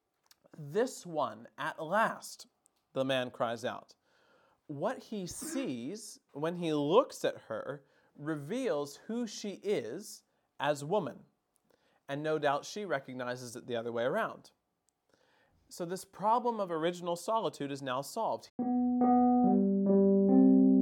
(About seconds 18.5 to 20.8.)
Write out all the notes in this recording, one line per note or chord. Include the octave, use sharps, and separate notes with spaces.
B3
B3
G3
G3
C4